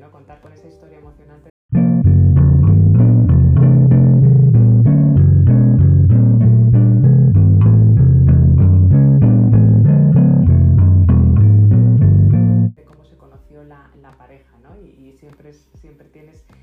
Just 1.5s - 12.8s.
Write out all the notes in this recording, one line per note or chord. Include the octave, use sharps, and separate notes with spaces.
C3 F3 A#3
F#2 C#3 F3 A#3
E2 C#3 F3
G2 D#3 F#3 A#3
A#2 F#3 B3 D4
E2 C3 F3
C3 E3 A3 D4
C3 F3 A3 D4
C3 D#3 F#3
A#2 G3 B3
D3 F#3 A3 C#4
F#2 C#3 E3
B2 G#3 C#4
F#2 C#3 E3
A#2 G3 C4
A#2 F#3 A3
A#2 G3 B3 D4
C3 E3 G#3
G2 D#3 G3 B3
A2 E3 G#3 B3
E2 C3 E3
E2 C3 E3 G#3
F#2 D#3 G3
C#3 E3 G#3 C#4
A#2 G3 B3 D4
A2 E3 G#3 B3
D3 F3 G#3
C#3 F3 G#3 B3
F2 C3 E3 A3
F#2 D#3 G#3
E2 B2 G3 B3
G#2 F3 A#3
A#2 F#3 B3
G2 D3 F3 A3
A2 F3 A#3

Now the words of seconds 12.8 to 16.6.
de cómo se conoció la, la pareja, ¿no? y, siempre, siempre tienes